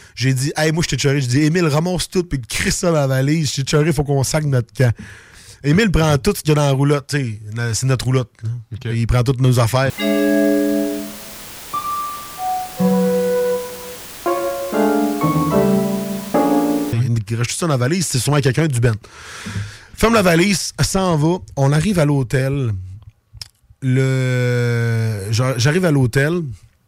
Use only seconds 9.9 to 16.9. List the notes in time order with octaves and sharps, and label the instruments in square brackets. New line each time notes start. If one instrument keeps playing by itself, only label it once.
[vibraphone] G#3 D4 G#4 C#5 E5
[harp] D6
[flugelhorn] F#5
[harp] F#3 [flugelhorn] B4
[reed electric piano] F4 C#5
G#3 A3 D4 G#4 F5
E2 D3 D#3 C4 A4 C#6
C#2 G3 A3 E5 B5
F3 A#3 C#4 D4 G#4 A4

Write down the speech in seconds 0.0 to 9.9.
J'ai dit, hey, moi, je t'ai choré. J'ai dit, Émile, ramasse tout, puis crisse ça dans la valise. Je t'ai choré, il faut qu'on sac notre camp. Émile prend tout ce qu'il y a dans la roulotte. C'est notre roulotte. Il prend toutes nos affaires.